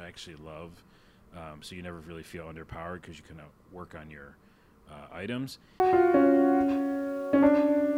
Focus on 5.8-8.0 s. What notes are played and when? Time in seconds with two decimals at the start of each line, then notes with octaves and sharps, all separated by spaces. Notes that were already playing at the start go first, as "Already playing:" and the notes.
Already playing: F#4
5.93 F4
6.14 C#4
7.33 C#4
7.42 D4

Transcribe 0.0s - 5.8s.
I actually love. Um, so you never really feel underpowered because you can work on your uh, items.